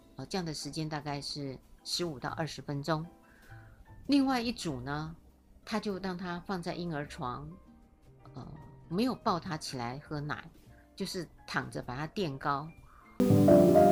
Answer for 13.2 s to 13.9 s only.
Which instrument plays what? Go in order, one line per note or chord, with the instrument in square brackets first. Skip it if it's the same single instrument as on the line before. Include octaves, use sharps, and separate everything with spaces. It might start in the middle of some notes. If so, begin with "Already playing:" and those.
Already playing: [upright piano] G3 B3
D3
F2 D5 E5
G3
D#5 F5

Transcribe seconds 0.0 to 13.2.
呃，这样的时间大概是十五到二十分钟。另外一组呢，他就让他放在婴儿床，呃，没有抱他起来喝奶，就是躺着把他垫高。